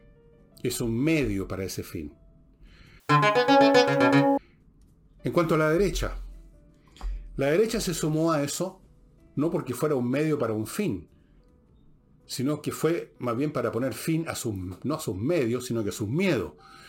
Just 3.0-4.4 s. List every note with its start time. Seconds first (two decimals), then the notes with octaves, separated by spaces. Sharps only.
3.09 D3
3.22 G#3
3.35 B3
3.48 C#4
3.61 A3
3.74 B3
3.87 C#3
4.00 B2
4.13 C#3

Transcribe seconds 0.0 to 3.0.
Es un medio para ese fin.